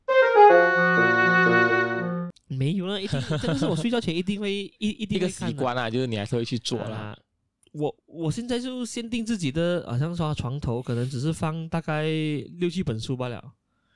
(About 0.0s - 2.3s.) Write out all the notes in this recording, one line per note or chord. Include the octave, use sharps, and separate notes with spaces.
C5
A#4
G#4
F3 F#4
F3
A#2
F3
A#2
A#2
F3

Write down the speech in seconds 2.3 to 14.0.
没有了，一定 这个是我睡觉前一定会一一定会一个习惯啊，就是你还是会去做啦。啊、我我现在就限定自己的，好像说床头可能只是放大概六七本书罢了。